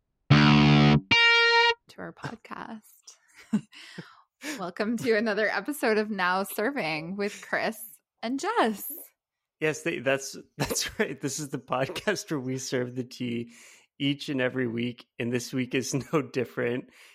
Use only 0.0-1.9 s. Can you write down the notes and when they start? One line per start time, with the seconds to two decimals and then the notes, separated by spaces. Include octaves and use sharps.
0.31 D2
1.12 A#4